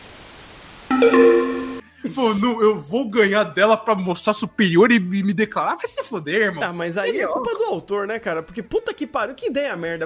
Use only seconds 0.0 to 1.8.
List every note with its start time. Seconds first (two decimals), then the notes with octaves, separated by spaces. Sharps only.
0.91 C4
1.02 A#4
1.13 F4